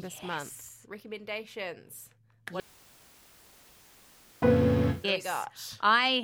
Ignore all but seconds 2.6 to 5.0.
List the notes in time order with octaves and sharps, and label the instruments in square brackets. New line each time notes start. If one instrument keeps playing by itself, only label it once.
[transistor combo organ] F2 A2 C#3 [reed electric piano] A#3 C4 B4